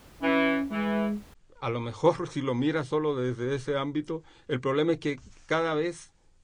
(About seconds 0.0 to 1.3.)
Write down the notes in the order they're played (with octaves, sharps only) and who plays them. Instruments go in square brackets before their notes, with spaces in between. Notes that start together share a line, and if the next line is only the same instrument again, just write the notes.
[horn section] E3 [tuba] C#4
[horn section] E3 [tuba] G#3